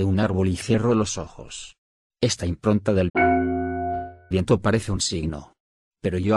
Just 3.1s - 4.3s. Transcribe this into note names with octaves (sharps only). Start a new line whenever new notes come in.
F2 F#4 F5 F#6 C#7